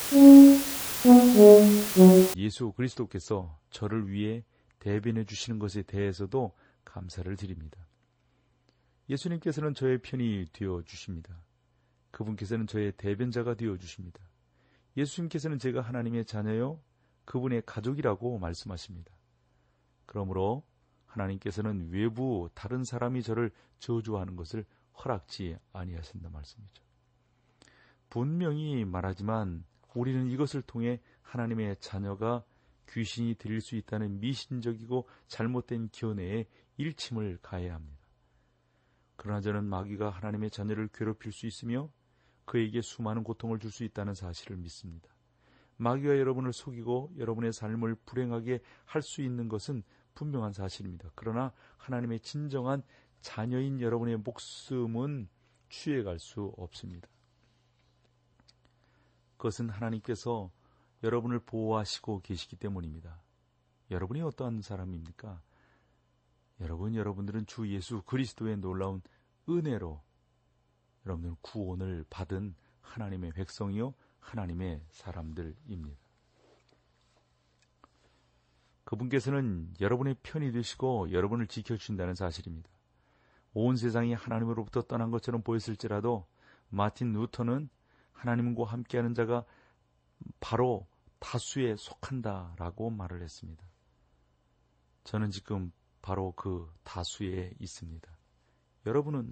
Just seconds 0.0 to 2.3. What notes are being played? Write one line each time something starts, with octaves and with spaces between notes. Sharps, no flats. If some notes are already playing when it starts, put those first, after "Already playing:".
C#4
B3
G#3
F#3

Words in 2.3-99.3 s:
예수 그리스도께서 저를 위해 대변해 주시는 것에 대해서도 감사를 드립니다. 예수님께서는 저의 편이 되어 주십니다. 그분께서는 저의 대변자가 되어 주십니다. 예수님께서는 제가 하나님의 자녀요, 그분의 가족이라고 말씀하십니다. 그러므로 하나님께서는 외부 다른 사람이 저를 저주하는 것을 허락지 아니하신다 말씀이죠. 분명히 말하지만 우리는 이것을 통해 하나님의 자녀가 귀신이 들릴 수 있다는 미신적이고 잘못된 견해에 일침을 가해야 합니다. 그러나 저는 마귀가 하나님의 자녀를 괴롭힐 수 있으며 그에게 수많은 고통을 줄수 있다는 사실을 믿습니다. 마귀가 여러분을 속이고 여러분의 삶을 불행하게 할수 있는 것은 분명한 사실입니다. 그러나 하나님의 진정한 자녀인 여러분의 목숨은 취해갈 수 없습니다. 그것은 하나님께서 여러분을 보호하시고 계시기 때문입니다. 여러분이 어떠한 사람입니까? 여러분, 여러분들은 주 예수 그리스도의 놀라운 은혜로 여러분들은 구원을 받은 하나님의 백성이요, 하나님의 사람들입니다. 그분께서는 여러분의 편이 되시고 여러분을 지켜주신다는 사실입니다. 온 세상이 하나님으로부터 떠난 것처럼 보였을지라도 마틴 루터는 하나님과 함께하는 자가 바로 다수에 속한다라고 말을 했습니다. 저는 지금 바로 그 다수에 있습니다. 여러분은